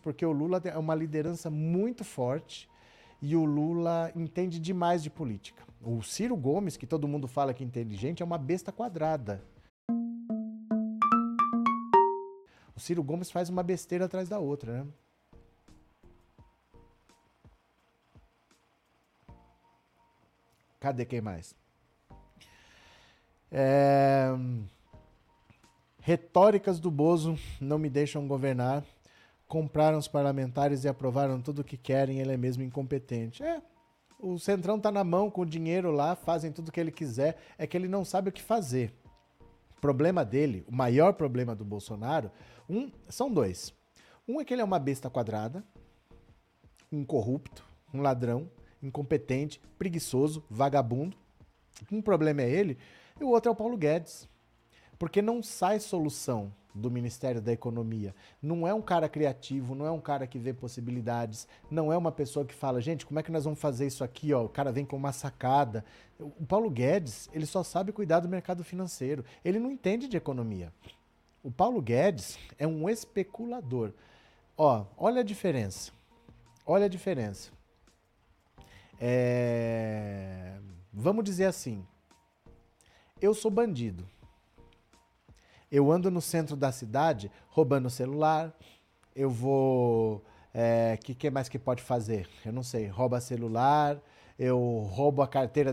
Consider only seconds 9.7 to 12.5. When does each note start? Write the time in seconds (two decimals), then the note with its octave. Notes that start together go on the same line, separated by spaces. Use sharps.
9.89 A#3
10.30 A3
10.71 A3
11.02 D6
11.12 A#3 E6
11.39 D6
11.53 A#3
11.66 C#6
11.94 G4 A#5